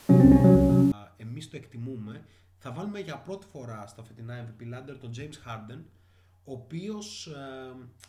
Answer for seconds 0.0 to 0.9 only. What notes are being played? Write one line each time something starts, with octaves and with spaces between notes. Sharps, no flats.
C3 F#3 C#4
C2 C4
C#4
C3 F#3
C2
C3 F#3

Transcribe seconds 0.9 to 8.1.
εμείς το εκτιμούμε. Θα βάλουμε για πρώτη φορά στα φετινά MVP Lander τον James Harden ο οποίος ε,